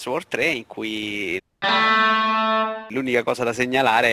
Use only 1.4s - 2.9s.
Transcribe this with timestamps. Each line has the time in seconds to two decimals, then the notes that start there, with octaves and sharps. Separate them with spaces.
1.64 G3
1.68 A3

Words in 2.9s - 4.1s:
l'unica cosa da segnalare